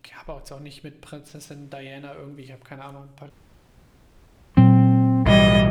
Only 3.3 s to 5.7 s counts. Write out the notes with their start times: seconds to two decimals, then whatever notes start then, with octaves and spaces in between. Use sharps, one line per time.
4.57 A#2 F#3 C4
5.25 B1 A2 E3 G3 D#5